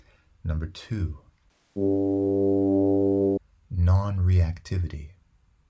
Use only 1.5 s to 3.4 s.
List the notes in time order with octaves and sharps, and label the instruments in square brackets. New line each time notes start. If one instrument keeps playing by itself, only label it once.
[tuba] G2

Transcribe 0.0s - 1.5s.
Number two,